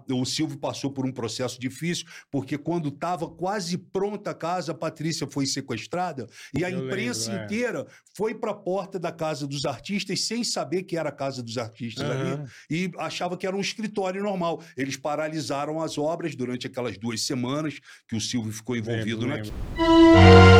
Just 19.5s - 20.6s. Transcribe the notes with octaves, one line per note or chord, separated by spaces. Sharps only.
E4 B5
F#2 A#4 F5 F#5 C6 F6